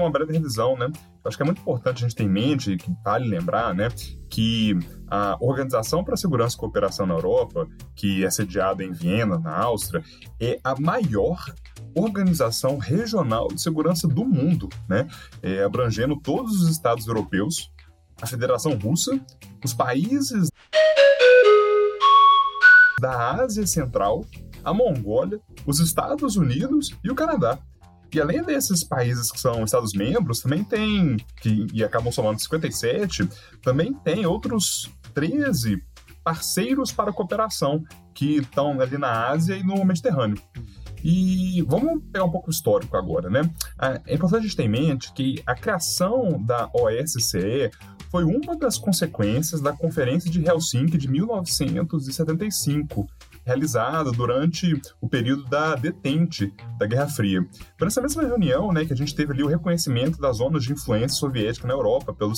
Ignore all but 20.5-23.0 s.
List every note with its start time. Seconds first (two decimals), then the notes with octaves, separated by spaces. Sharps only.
20.74 D#5
20.96 C#5
21.19 B4
21.44 G#4
22.01 C#6
22.62 F#6